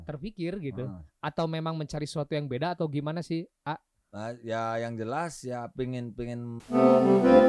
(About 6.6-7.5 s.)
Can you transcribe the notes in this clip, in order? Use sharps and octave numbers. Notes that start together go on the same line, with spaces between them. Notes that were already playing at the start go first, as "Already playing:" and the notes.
C3 A3 B3
G3
D2 C4 F4 B4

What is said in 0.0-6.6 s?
terpikir gitu. Ah. Atau memang mencari sesuatu yang beda atau gimana sih? Ah, Nah, ya yang jelas ya pingin pingin